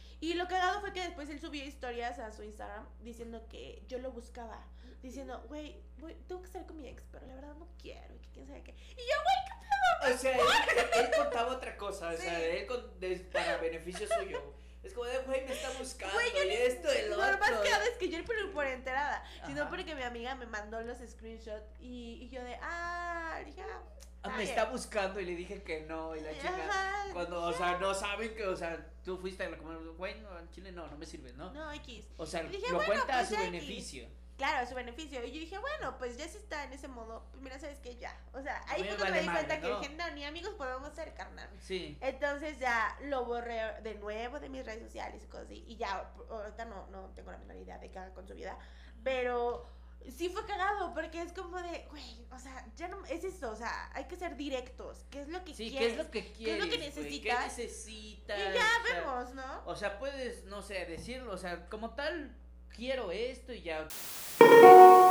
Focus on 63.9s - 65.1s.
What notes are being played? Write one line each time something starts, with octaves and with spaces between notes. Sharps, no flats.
A#4
A#4
F#4